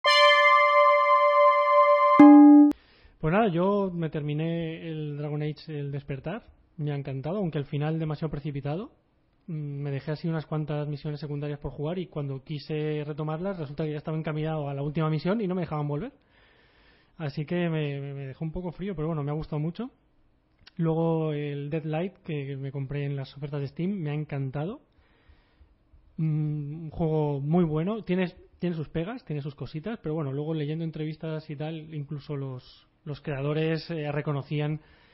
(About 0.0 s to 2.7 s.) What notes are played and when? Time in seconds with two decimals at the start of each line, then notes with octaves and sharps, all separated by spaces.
0.04 D5 C6
2.20 D4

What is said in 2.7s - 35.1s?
Pues nada, yo me terminé el Dragon Age El Despertar. Me ha encantado, aunque el final demasiado precipitado. Mm, Me dejé así unas cuantas misiones secundarias por jugar y cuando quise retomarlas resulta que ya estaba encaminado a la última misión y no me dejaban volver. Así que me dejó un poco frío, pero bueno, me ha gustado mucho. Luego el Deadlight que me compré en las ofertas de Steam me ha encantado. Mm, un juego muy bueno. Tiene, tiene sus pegas, tiene sus cositas, pero bueno, luego leyendo entrevistas y tal, incluso los, los creadores eh, reconocían